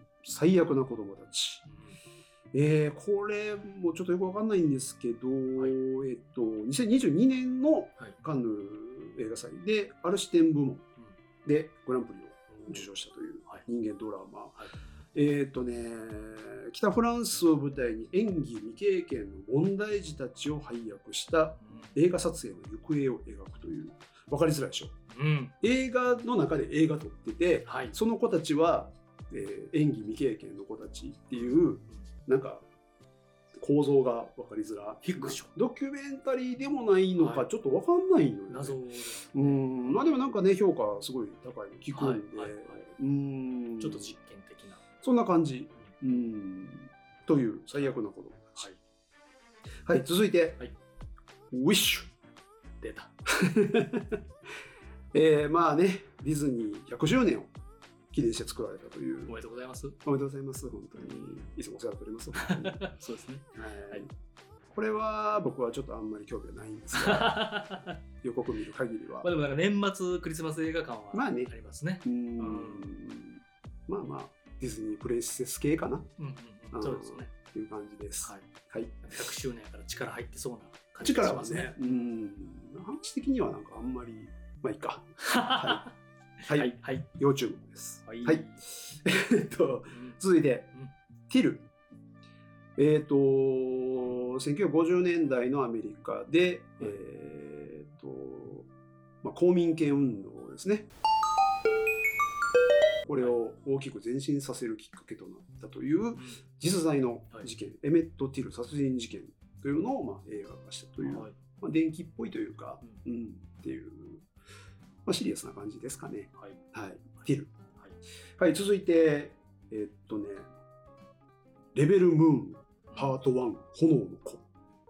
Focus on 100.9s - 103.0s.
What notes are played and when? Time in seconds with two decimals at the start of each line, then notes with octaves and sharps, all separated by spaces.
101.05 A5
101.23 D#6
101.38 G5
101.65 A4
101.87 D#7
102.04 C#7
102.19 D6
102.42 F6
102.55 B4
102.70 D5
102.82 D#5